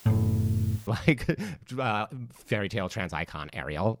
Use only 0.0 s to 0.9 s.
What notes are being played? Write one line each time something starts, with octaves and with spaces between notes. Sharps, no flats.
F#1 A2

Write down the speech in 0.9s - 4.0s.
like uh, fairy tale trans icon Ariel.